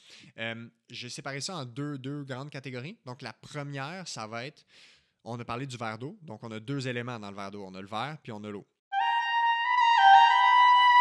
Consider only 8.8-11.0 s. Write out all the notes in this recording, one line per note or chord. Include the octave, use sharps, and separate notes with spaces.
G5
A#5
A#5
A#5
B5
B5
A#5
G5
A#5
B5